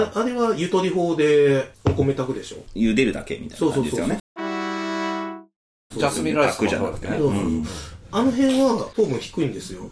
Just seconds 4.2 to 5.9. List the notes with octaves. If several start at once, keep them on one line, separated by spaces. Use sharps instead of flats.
G3 E4 F#4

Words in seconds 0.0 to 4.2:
ああれはゆとり法でお米炊くでしょ？茹でるだけみたいな感じですよね。